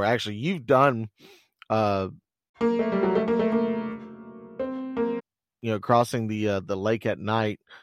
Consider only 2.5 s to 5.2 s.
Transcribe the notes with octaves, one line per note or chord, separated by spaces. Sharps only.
A#3
A3
G3
F#3
A3
A#3
A3
A#3
C4
A#3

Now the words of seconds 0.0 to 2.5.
Actually you've done uh